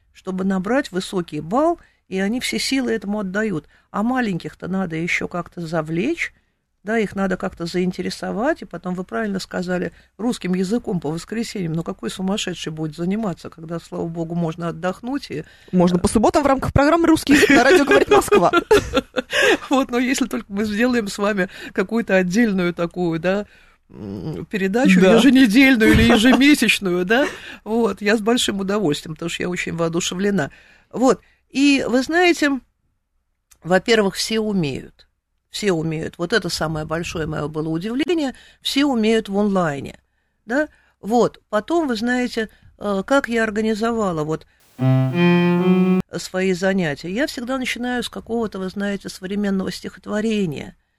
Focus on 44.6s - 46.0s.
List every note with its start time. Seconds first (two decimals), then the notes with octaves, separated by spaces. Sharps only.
44.80 C3
45.14 F3
45.59 F#3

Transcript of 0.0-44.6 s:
чтобы набрать высокий балл, и они все силы этому отдают. А маленьких-то надо еще как-то завлечь, да, их надо как-то заинтересовать, и потом вы правильно сказали, русским языком по воскресеньям, ну какой сумасшедший будет заниматься, когда, слава богу, можно отдохнуть и Можно по субботам в рамках программы «Русский язык» на радио «Говорит Москва». Вот, но если только мы сделаем с вами какую-то отдельную такую, да, передачу Да. еженедельную или ежемесячную, да, вот, я с большим удовольствием, потому что я очень воодушевлена. Вот, и вы знаете, во-первых, все умеют, все умеют, вот это самое большое мое было удивление, все умеют в онлайне, да, вот, потом, вы знаете, э, как я организовала вот